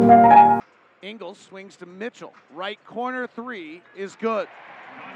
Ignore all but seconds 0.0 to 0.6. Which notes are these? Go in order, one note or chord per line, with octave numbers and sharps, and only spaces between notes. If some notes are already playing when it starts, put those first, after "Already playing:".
Already playing: A#2 G3 A#3
F5
A#5
G#5